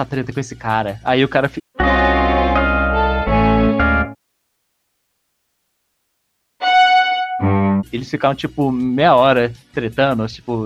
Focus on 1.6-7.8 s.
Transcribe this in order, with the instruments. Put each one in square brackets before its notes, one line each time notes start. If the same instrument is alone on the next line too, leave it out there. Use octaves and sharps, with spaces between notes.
[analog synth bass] C2 [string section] C4 C#4 F4 [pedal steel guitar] F#4 D#5
[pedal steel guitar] D#5 F5
[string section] A4
[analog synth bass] A1 [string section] A2 C#4 G#5 [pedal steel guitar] A3
[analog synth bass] D2 [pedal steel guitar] G#3 D5 F5
[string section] F#5
G2